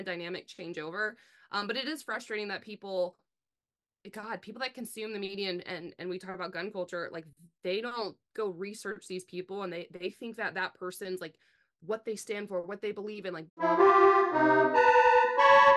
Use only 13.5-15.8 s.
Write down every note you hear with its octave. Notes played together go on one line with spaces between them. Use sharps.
F3 E4
F4 G4
C3 D#4
B4 A5 A#5
C#5 A5 B5 C#6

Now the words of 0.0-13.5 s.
of dynamic change over. Um, but it is frustrating that people, God, people that consume the media and, and and we talk about gun culture, like they don't go research these people and they they think that that person's like what they stand for, what they believe in, like